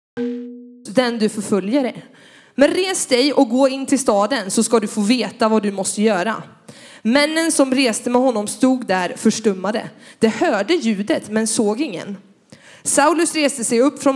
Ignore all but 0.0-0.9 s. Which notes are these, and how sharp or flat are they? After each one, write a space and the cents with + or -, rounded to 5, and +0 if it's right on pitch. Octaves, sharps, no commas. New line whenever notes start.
B3 +0 A#4 +35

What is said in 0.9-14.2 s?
den du förföljer. Men res dig och gå in till staden så ska du få veta vad du måste göra. Männen som reste med honom stod där förstummade. De hörde ljudet men såg ingen. Saulus reste sig upp från